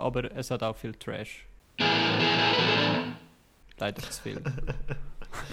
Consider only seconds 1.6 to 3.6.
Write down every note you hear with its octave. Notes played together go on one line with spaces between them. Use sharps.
A2 E3 B3 E4 G#4
A2 E3 B3 E4 G#4
E4 G#4
B4
A2 E3 B3 F#4 A4
E4 G#4
D4